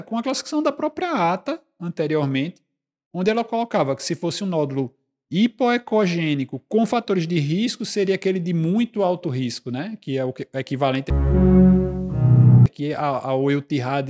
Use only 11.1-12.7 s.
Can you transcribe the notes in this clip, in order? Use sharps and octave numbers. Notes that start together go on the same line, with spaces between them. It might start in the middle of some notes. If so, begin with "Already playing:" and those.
Already playing: C#2 C#3
F#3
B1 A2 D#3